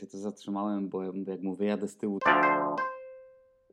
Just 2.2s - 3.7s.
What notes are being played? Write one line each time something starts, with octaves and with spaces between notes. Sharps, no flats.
C5
D2 D3 F3 D5
C5
C5